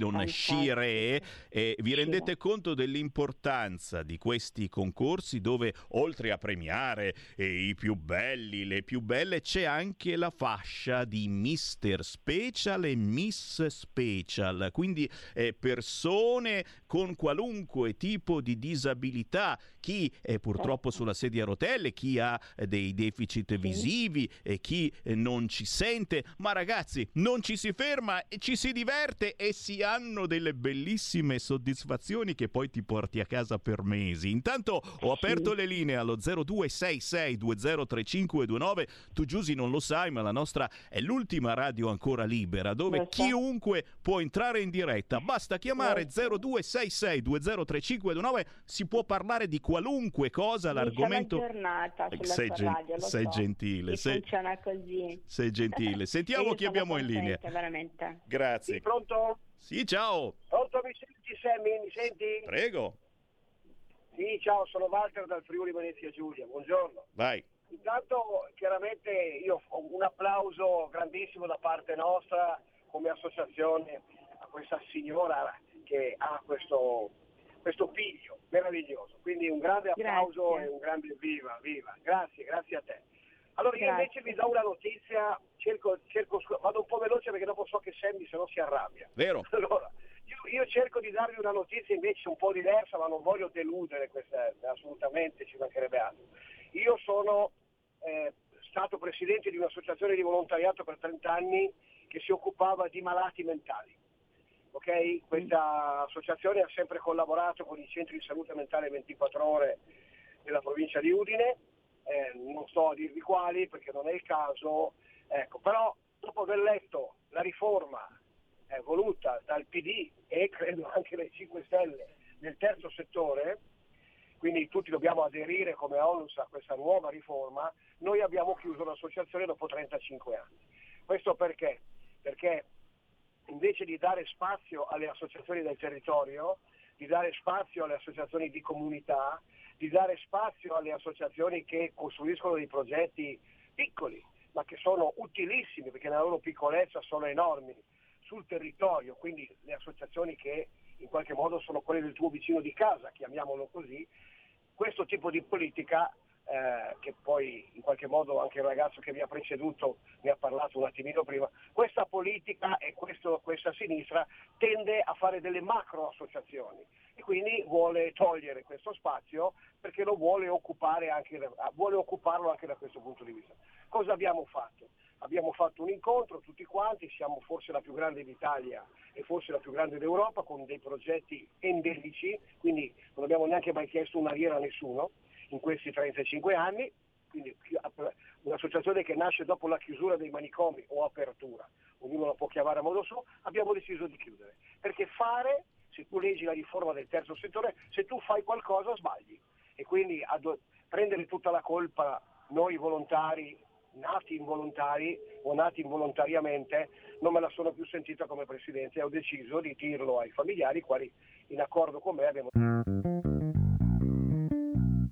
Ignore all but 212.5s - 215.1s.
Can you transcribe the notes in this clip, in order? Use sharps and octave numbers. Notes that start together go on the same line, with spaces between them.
A#2
G2
F3
D2
D#3
G1
A#1
C2
D#3
D4
B1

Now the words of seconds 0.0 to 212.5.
Scire e vi rendete conto dell'importanza di questi concorsi dove oltre a premiare eh, i più belli, le più belle, c'è anche la fascia di Mister Special e Miss Special. Quindi eh, persone con qualunque tipo di disabilità, chi è purtroppo sulla sedia a rotelle, chi ha eh, dei deficit visivi e chi eh, non ci sente, ma ragazzi non ci si ferma, ci si diverte e si hanno delle bellissime soddisfazioni che poi ti porti a casa per mesi. Intanto ho aperto le linee allo 0266203529, tu Giusy non lo sai ma la nostra è l'ultima radio ancora libera dove chiunque può entrare in diretta, basta chiamare 0266203529, si può parlare di qualunque cosa, l'argomento giornata sulla sei, gen- radio, sei so. gentile. Sei... Funziona così. Sei gentile. Sentiamo chi abbiamo in linea. Veramente. Grazie. Sì, pronto? Sì, ciao. Pronto, mi senti Sammy? Mi senti? Prego. Sì, ciao, sono Walter dal Friuli Venezia Giulia. Buongiorno. Vai. Intanto, chiaramente, io ho un applauso grandissimo da parte nostra come associazione questa signora che ha questo questo piglio meraviglioso. Quindi un grande applauso grazie. e un grande viva, viva. Grazie, grazie a te. Allora io invece vi do una notizia, cerco, cerco, vado un po' veloce perché dopo so che Sammy se no si arrabbia. Vero. Allora, io, io, cerco di darvi una notizia invece un po' diversa, ma non voglio deludere questa, assolutamente, ci mancherebbe altro. Io sono eh, stato presidente di un'associazione di volontariato per 30 anni che si occupava di malati mentali. Okay? Questa associazione ha sempre collaborato con i centri di salute mentale 24 ore della provincia di Udine, eh, non sto a dirvi quali perché non è il caso, ecco, però dopo aver letto la riforma eh, voluta dal PD e credo anche dai 5 Stelle nel terzo settore, quindi tutti dobbiamo aderire come ONUS a questa nuova riforma, noi abbiamo chiuso l'associazione dopo 35 anni. Questo perché? Perché invece di dare spazio alle associazioni del territorio, di dare spazio alle associazioni di comunità, di dare spazio alle associazioni che costruiscono dei progetti piccoli, ma che sono utilissimi perché nella loro piccolezza sono enormi sul territorio, quindi le associazioni che in qualche modo sono quelle del tuo vicino di casa, chiamiamolo così, questo tipo di politica eh, che poi in qualche modo anche il ragazzo che mi ha preceduto ne ha parlato un attimino prima, questa politica e questo, questa sinistra tende a fare delle macro associazioni e quindi vuole togliere questo spazio perché lo vuole, anche, vuole occuparlo anche da questo punto di vista. Cosa abbiamo fatto? Abbiamo fatto un incontro tutti quanti, siamo forse la più grande d'Italia e forse la più grande d'Europa con dei progetti endemici, quindi non abbiamo neanche mai chiesto un'ariera a nessuno, in questi 35 anni, quindi un'associazione che nasce dopo la chiusura dei manicomi o apertura, ognuno la può chiamare a modo suo, abbiamo deciso di chiudere. Perché fare, se tu leggi la riforma del terzo settore, se tu fai qualcosa sbagli. E quindi ad, prendere tutta la colpa noi volontari, nati involontari o nati involontariamente, non me la sono più sentita come Presidente e ho deciso di dirlo ai familiari, quali in accordo con me abbiamo